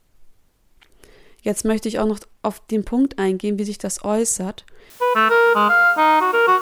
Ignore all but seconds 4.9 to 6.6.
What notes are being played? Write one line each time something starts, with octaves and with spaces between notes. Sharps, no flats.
B4
A3
A#4
G#3
F5
D#4
F#4
A#4
F#4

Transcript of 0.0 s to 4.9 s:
Jetzt möchte ich auch noch auf den Punkt eingehen, wie sich das äußert,